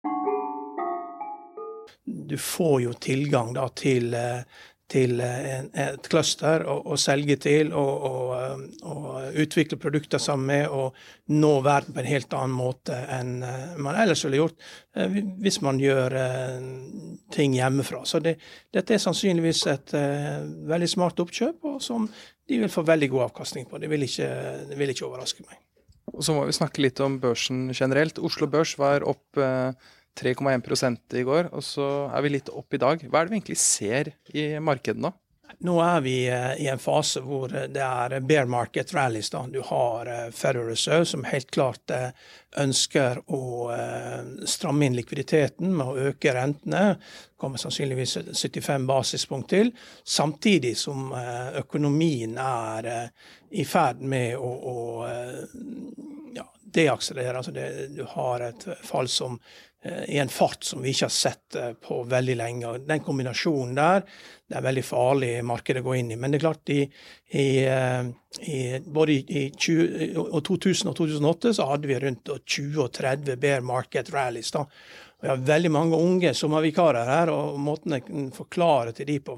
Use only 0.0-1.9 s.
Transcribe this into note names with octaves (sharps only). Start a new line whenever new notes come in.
D4 D#4 F#5 C6 C#6
C#4 G4 G#4 F#5 A5 B5
E4 F4 F5 G5 C#6 D#6
G#5
A4